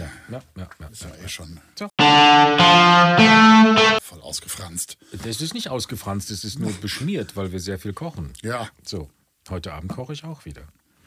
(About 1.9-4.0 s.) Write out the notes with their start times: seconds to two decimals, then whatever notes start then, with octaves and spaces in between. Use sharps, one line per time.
2.00 D3
2.59 F3
3.19 A3
3.78 A3